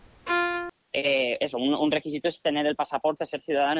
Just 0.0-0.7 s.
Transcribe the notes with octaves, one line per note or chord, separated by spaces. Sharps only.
F4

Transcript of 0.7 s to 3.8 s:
eh, eso, un, requisito es tener el pasaporte, ser ciudadano.